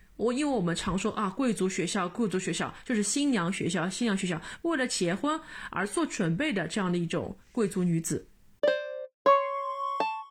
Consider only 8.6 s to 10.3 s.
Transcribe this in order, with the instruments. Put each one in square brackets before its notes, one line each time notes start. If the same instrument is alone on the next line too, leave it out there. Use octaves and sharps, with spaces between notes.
[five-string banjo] C5 D5
[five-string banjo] C#5 [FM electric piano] C6 C#6
[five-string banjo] A5